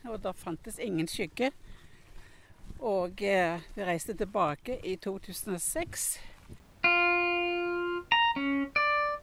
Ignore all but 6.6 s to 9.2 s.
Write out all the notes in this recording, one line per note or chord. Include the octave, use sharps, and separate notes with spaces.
F4
A#5
C#4
D5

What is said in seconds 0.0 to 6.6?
Og det fantes ingen skygge. Og eh, vi reiste tilbake i 2006.